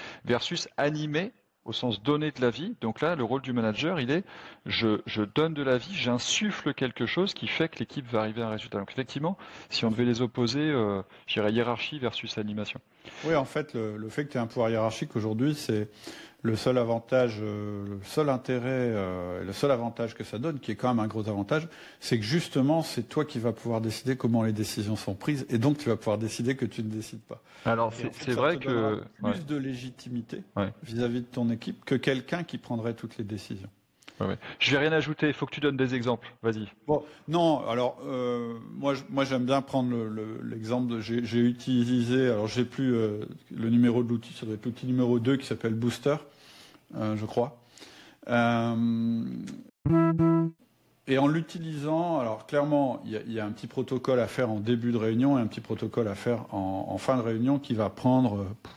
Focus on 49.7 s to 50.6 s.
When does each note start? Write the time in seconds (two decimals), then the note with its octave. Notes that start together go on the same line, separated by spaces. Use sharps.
49.86 D3
49.89 E3 E4
50.18 E3 E4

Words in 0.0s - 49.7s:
Versus animer, au sens donner de la vie. Donc là, le rôle du manager, il est je, je donne de la vie, j'insuffle quelque chose qui fait que l'équipe va arriver à un résultat. Donc effectivement, si on devait les opposer, euh, j'irais hiérarchie versus animation. Oui, en fait, le, le fait que tu aies un pouvoir hiérarchique aujourd'hui, c'est le seul avantage, euh, le seul intérêt, euh, le seul avantage que ça donne, qui est quand même un gros avantage, c'est que justement, c'est toi qui vas pouvoir décider comment les décisions sont prises, et donc tu vas pouvoir décider que tu ne décides pas. Alors c'est vrai que plus de légitimité vis-à-vis de ton équipe que quelqu'un qui prendrait toutes les décisions. Ouais, Je vais rien ajouter. Il faut que tu donnes des exemples. Vas-y. Bon, non. Alors euh, moi, moi, j'aime bien prendre l'exemple de. J'ai utilisé. Alors, j'ai plus le numéro de l'outil. Ça doit être l'outil numéro 2 qui s'appelle Booster. Euh, je crois. Euh,